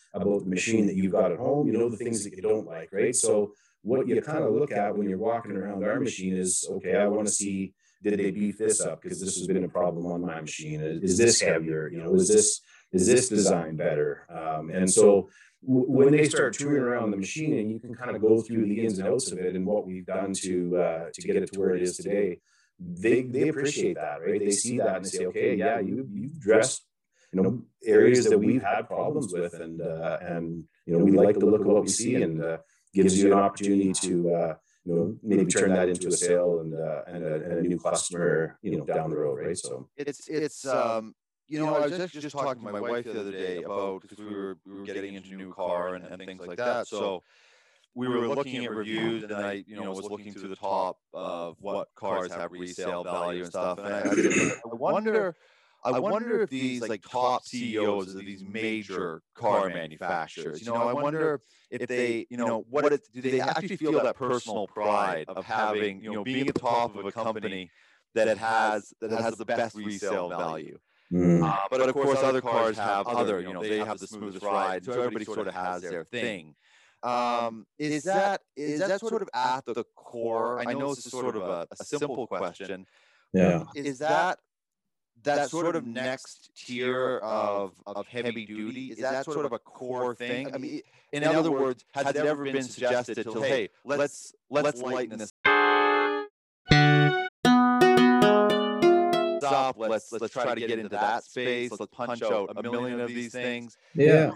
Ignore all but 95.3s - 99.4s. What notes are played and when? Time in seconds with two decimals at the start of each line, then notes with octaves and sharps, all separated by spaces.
95.46 D4 F#4 G#4 A4 C5
96.71 D3 F#4 F#5
97.45 B3
97.81 F#4
97.97 B3
98.22 G#3
98.50 D5
98.82 F4
99.13 E5